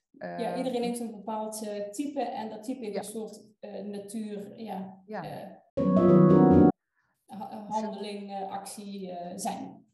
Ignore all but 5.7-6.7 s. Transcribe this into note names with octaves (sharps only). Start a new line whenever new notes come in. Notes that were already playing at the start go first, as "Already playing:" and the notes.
F#3 G3 B3 C#4 B4 C#5
B3 F4 D#5 E5
D#3 F#3 G4 B4 C#5
B3 C4 D4 F#4 A#4
A#3 D4 D#4 F#4 G4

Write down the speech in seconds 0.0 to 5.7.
ja, iedereen heeft een bepaald type en dat type is een soort natuur, ja,